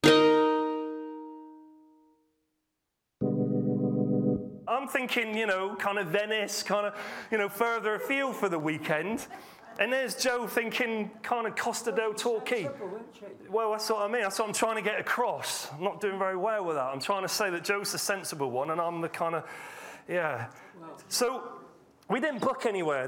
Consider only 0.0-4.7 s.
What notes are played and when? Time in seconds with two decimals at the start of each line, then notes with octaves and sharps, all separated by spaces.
0.04 D#4 A#4 D#5
3.21 B2 D3 G3 G#3 B3